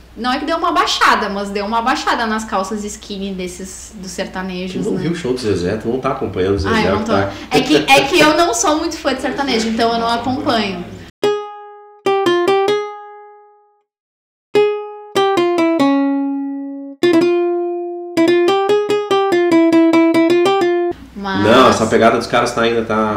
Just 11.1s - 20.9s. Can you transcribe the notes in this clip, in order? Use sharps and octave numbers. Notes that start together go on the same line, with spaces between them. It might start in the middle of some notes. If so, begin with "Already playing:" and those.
G#4
G4
F4
G4
G#4
G#4
G4
F4
E4
C#4
F4
E4
F4
E4
F4
G4
G#4
G#4
G4
F4
E4
E4
E4
E4
F4
G4
F4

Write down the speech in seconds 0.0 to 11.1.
não é que deu uma baixada, mas deu uma baixada nas calças skinny desses dos Tu sertanejos, não né? viu o show do Zezé, tu não tá acompanhando o Zezé, Ah, eu não tô. tá? É que, é que eu não sou muito fã de sertanejo, então eu não acompanho.